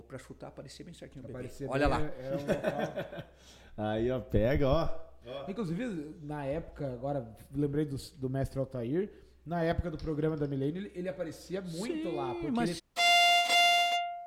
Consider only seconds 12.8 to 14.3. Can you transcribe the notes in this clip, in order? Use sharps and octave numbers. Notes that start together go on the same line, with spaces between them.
F5
F5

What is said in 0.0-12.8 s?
pra chutar, aparecia bem certinho o BV. Parecia Olha bem- lá. era um local- Aí, ó, pega, ó. Inclusive, na época, agora lembrei do, do mestre Altair, na época do programa da Milênio, ele, ele aparecia muito Sim, lá, porque mas- ele